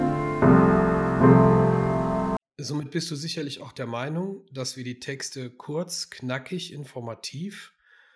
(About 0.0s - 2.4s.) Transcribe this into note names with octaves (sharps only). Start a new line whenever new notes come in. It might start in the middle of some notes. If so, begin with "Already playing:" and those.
Already playing: D3 A3 C4 F4
C2 C3 F3 A3 C4
C2 C3 F3 A3 C4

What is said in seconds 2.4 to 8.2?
Somit bist du sicherlich auch der Meinung, dass wir die Texte kurz, knackig, informativ